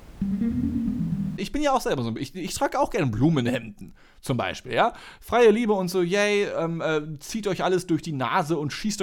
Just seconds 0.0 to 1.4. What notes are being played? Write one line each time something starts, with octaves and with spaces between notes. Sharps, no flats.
G3
G#3
A#3
E2 B2 B3
A#3 C#4
A#3 C#4
G#3 B3
E3 G#3
D#3 G3